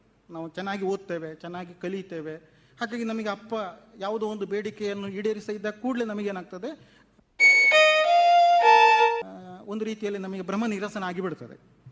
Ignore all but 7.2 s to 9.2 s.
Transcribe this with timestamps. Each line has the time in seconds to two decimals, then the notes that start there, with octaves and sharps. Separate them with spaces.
7.41 C#7
7.73 D#5
8.06 F5
8.61 A#4 A5